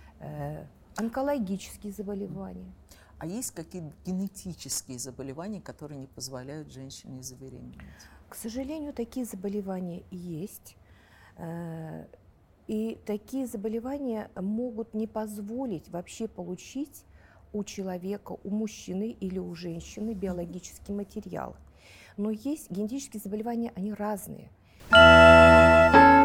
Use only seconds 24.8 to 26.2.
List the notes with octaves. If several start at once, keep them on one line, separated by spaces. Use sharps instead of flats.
E2 E5 A5 F6 F#7
C#4 A4 G#6